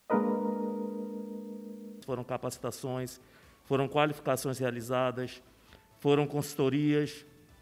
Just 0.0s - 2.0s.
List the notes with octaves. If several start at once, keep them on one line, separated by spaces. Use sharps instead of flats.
G#3 A#3 D4 A#4 B4 D#5